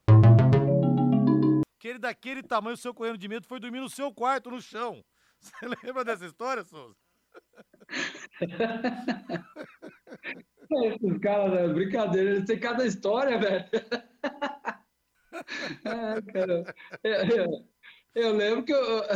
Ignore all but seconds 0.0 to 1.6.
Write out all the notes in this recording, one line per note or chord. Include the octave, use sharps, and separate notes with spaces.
A2 E4
A#2 G#3
C3 G#3
C#3 E4
F3
B3
B3
G#3
D#4
D#4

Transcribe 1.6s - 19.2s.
que ele daquele tamanho, o seu correndo de medo, foi dormir no seu quarto, no chão. Você lembra dessa história, Souza? Esses caras, né? brincadeira, eles têm cada história, velho. ah, cara. Eu, eu, eu, lembro que eu,